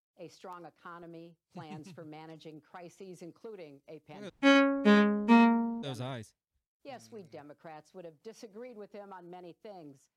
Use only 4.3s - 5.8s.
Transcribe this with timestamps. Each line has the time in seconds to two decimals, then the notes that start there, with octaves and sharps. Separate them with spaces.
4.43 C#4
4.85 G#3
5.28 A#3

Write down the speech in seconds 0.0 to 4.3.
a strong economy, plans for managing crises, including a Look pandemic.